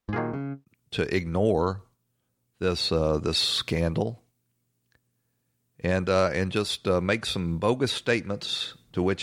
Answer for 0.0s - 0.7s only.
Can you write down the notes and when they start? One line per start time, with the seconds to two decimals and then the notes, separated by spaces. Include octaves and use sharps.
0.09 G#2
0.13 A#2 D#3 F#3 A#3 F4 G#4
0.33 C#3